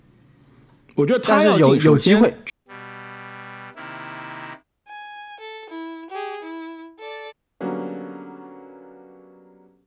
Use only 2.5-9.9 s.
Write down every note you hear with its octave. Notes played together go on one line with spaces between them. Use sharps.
B2 G3
C3 D#3 A#3 E4
G#5
A4
E4
G4 G#4
E4
A4 D5
D3 F#3 G3 A#3 B3 C#4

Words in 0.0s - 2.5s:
我觉得他是有有机会，